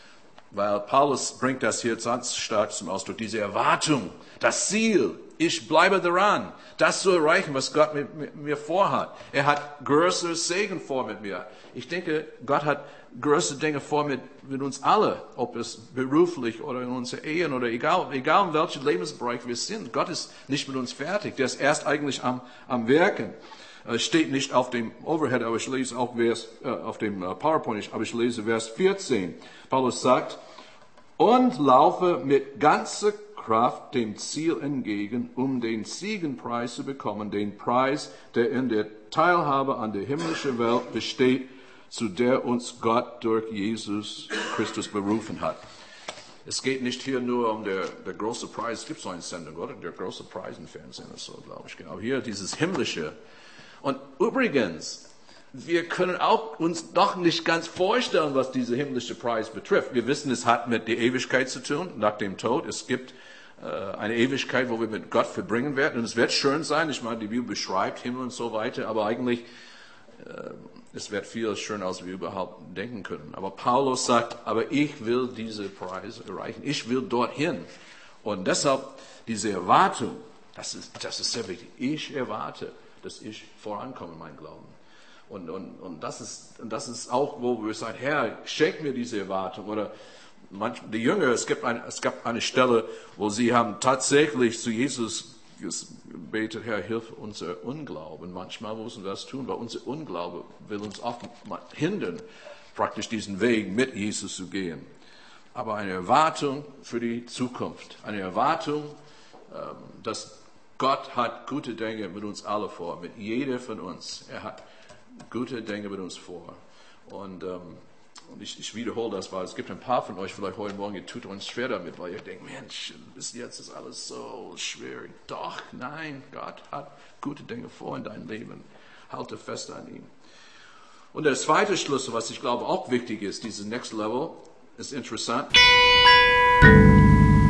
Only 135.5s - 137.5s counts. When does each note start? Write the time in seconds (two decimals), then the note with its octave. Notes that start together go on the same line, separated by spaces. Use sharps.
135.56 B4 B6 C#7
136.05 B5 G#6 B6
136.62 G#1 D2 G3 A4 F#6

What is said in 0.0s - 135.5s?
Weil Paulus bringt das hier ganz stark zum Ausdruck, diese Erwartung, das Ziel, ich bleibe daran, das zu erreichen, was Gott mit, mir vorhat. Er hat größeres Segen vor mit mir. Ich denke, Gott hat größere Dinge vor mit, mit uns alle, ob es beruflich oder in unserer Ehen oder egal, egal in welchem Lebensbereich wir sind. Gott ist nicht mit uns fertig. Der ist erst eigentlich am, am Werken. Es steht nicht auf dem Overhead, aber ich lese auch Vers, äh, auf dem äh, PowerPoint, aber ich lese Vers 14. Paulus sagt, und laufe mit ganzer Kraft dem Ziel entgegen, um den Siegenpreis zu bekommen, den Preis, der in der Teilhabe an der himmlischen Welt besteht, zu der uns Gott durch Jesus Christus berufen hat. Es geht nicht hier nur um der, der große Preis, gibt so eine Sendung, oder? Der große Preis im Fernsehen ist so, glaube ich, genau. Hier dieses himmlische. Und übrigens, wir können auch uns doch nicht ganz vorstellen, was dieser himmlische Preis betrifft. Wir wissen, es hat mit der Ewigkeit zu tun, nach dem Tod. Es gibt äh, eine Ewigkeit, wo wir mit Gott verbringen werden. Und es wird schön sein. Ich meine, die Bibel beschreibt Himmel und so weiter, aber eigentlich, äh, es wird viel schöner, als wir überhaupt denken können. Aber Paulus sagt, aber ich will diese Preise erreichen. Ich will dorthin. Und deshalb diese Erwartung, das ist, das ist sehr wichtig. Ich erwarte, dass ich vorankomme in meinem Glauben. Und, und, und, das ist, und das ist auch, wo wir sagen, Herr, schenk mir diese Erwartung. Oder manch, die Jünger, es gibt, eine, es gab eine Stelle, wo sie haben tatsächlich zu Jesus gebetet, Herr, hilf unser Unglauben. Manchmal müssen wir das tun, weil unser Unglaube will uns oft hindern, praktisch diesen Weg mit Jesus zu gehen. Aber eine Erwartung für die Zukunft, eine Erwartung, ähm, dass Gott hat gute Dinge mit uns alle vor, mit jeder von uns. Er hat gute Dinge mit uns vor. Und ähm, und ich, ich wiederhole das, weil es gibt ein paar von euch vielleicht heute Morgen, ihr tut uns schwer damit, weil ihr denkt, Mensch, bis jetzt ist alles so schwer. Doch, nein, Gott hat gute Dinge vor in deinem Leben. Halte fest an ihm. Und der zweite Schlüssel, was ich glaube auch wichtig ist, dieses Next Level, ist interessant.